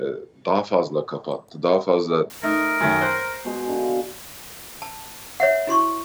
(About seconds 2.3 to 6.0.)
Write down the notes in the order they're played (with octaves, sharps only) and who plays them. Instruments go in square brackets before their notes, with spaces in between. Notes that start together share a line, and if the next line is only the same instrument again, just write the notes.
[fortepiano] A3 D#4 [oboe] A#4
[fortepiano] F#2 D#3 A3
C5 F#6
[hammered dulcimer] B2 G#3
D3 F5
[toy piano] A5
C#5 E5 F#5
E4 F#4 C6 C#6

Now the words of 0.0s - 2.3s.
daha fazla kapattı. Daha fazla